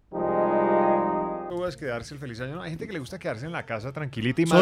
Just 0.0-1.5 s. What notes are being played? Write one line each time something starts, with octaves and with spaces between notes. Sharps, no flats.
C2 F3 G3 G#3 D#4 G4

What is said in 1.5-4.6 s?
uvas, quedarse el feliz año. No, hay gente que le gusta quedarse en la casa tranquilita y ¿Solo?